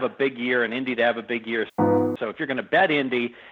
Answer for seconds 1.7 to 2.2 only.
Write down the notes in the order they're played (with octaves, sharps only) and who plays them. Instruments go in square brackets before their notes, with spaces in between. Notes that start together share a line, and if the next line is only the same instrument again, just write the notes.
[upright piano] G#2 F3 B3